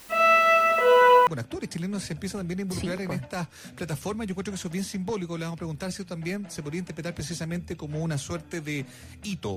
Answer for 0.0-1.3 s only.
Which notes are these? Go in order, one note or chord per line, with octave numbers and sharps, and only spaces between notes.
E5
B4